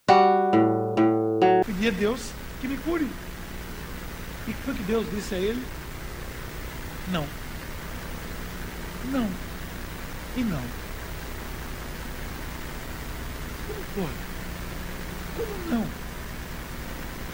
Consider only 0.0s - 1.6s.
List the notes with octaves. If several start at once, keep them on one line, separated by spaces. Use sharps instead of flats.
G3 F#4
A2
A2
F#3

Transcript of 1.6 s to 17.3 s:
pedir a Deus que me cure. E foi que Deus disse a ele? Não. Não. E não. Como pode? Como não?